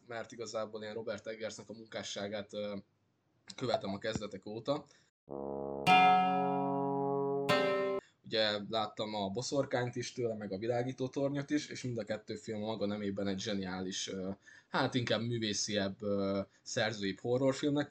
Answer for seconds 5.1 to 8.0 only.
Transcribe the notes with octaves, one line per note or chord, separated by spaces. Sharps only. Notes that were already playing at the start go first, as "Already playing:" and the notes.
C#2
C#3 F#3 F5
C#3
G3 C4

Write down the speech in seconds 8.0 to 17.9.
Ugye láttam a boszorkányt is tőle, meg a világító tornyot is, és mind a kettő film maga nemében egy zseniális, hát inkább művésziebb, szerzőibb horrorfilmnek